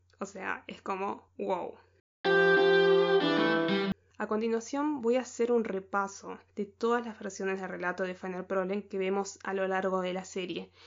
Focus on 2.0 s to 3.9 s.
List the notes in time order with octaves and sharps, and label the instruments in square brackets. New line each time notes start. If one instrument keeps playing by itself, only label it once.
[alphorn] F3 [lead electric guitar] G4
[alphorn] F3 [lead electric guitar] G4
[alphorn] E3 [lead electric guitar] D4
[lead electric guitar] A3
G3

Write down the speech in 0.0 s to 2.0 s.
O sea, es como wow.